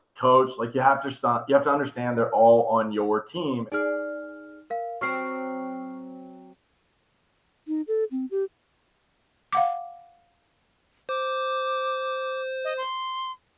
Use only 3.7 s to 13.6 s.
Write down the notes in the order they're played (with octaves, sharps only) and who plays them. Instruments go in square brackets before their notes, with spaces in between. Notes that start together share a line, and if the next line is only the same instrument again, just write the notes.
[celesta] D#4 F6 [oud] G#4 D5
[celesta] A#4 F5
[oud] F#3 C4 [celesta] C#6 F6 C7
[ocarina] D#4
A4
C4
G4
[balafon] F5 F#5 D6
[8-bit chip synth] C5 [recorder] D6
[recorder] D#5
C6